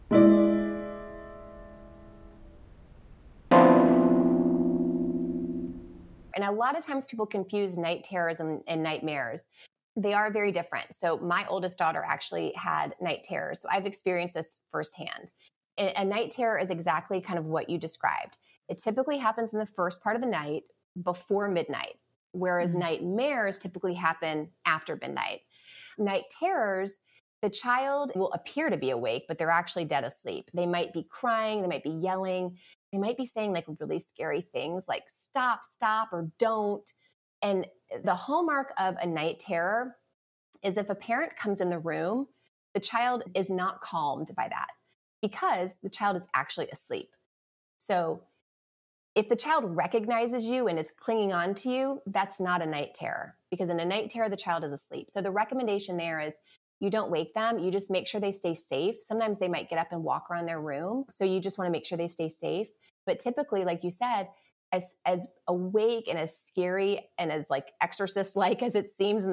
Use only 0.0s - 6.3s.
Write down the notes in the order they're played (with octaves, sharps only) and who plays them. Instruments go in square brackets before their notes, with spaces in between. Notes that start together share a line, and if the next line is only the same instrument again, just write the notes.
[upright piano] G#3 E4 D5
[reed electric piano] F3 B3 C4 D4 E4 F4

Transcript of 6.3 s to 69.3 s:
And a lot of times people confuse night terrors and, and nightmares. They are very different. So my oldest daughter actually had night terrors. So I've experienced this firsthand a night terror is exactly kind of what you described. It typically happens in the first part of the night before midnight, whereas mm-hmm. nightmares typically happen after midnight. Night terrors, the child will appear to be awake, but they're actually dead asleep. They might be crying, they might be yelling. they might be saying like really scary things like stop, stop, or don't. And the hallmark of a night terror is if a parent comes in the room, the child is not calmed by that because the child is actually asleep. So if the child recognizes you and is clinging on to you, that's not a night terror because in a night terror, the child is asleep. So the recommendation there is you don't wake them. You just make sure they stay safe. Sometimes they might get up and walk around their room. So you just want to make sure they stay safe. But typically, like you said, as as awake and as scary and as like exorcist like as it seems in